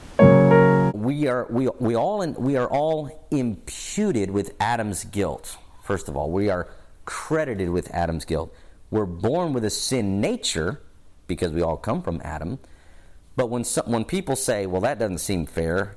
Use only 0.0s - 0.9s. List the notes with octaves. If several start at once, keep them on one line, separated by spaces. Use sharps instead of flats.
C#3 F#3 A#3 C#5
A#4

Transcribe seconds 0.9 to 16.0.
we are we, we all in, we are all imputed with Adam's guilt. First of all, we are credited with Adam's guilt. We're born with a sin nature because we all come from Adam. But when some, when people say, "Well, that doesn't seem fair,"